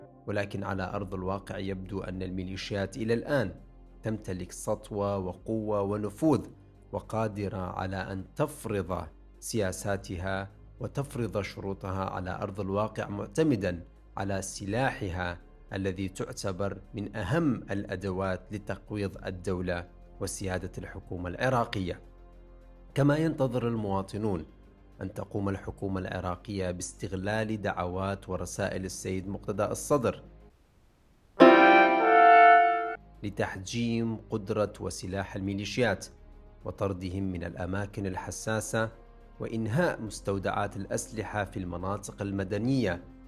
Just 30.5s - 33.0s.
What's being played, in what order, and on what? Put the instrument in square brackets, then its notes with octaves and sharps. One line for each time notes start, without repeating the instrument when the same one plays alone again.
[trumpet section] G3 G5 [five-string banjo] C4 E4 F4
[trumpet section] A4 F5 F#5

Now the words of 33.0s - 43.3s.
لتحجيم قدرة وسلاح الميليشيات وطردهم من الأماكن الحساسة وإنهاء مستودعات الأسلحة في المناطق المدنية